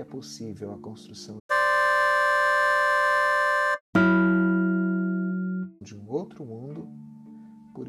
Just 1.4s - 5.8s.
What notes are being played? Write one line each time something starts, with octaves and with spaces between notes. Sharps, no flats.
C5 D5
F#3 E4 F6